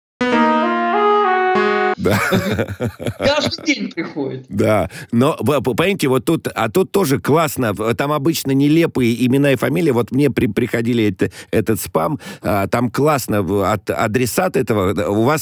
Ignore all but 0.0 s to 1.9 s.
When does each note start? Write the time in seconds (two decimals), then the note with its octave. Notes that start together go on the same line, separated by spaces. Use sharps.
0.21 B3
0.32 A#3 D#4
0.63 F4
0.94 G#4
1.25 F#4
1.55 G#3 F#4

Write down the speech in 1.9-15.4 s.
Да. Каждый день приходит. Да, но, понимаете, вот тут, а тут тоже классно, там обычно нелепые имена и фамилии, вот мне при, приходили это, этот спам, а, там классно, от, адресат этого, у вас